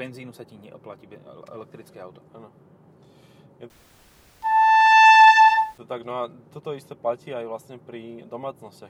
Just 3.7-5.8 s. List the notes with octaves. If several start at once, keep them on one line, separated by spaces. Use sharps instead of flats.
A5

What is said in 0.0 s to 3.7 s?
benzínu sa ti neoplatí elektrické auto. Ano. Je